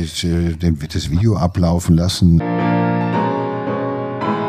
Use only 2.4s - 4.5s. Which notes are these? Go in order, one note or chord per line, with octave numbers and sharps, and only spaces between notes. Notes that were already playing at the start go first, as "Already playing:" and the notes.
Already playing: A#2 F3 A#3 D4
A#2 F3 A#3 D4
A5
B2 G#3 C#4 A#5
B2 G#3 C#4
A2 E3 G#3 B5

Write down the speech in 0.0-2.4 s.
das, das Video ablaufen lassen